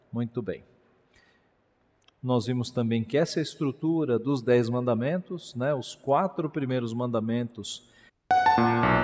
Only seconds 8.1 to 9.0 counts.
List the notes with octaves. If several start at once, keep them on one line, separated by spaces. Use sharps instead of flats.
F#5
A5
A#2
B1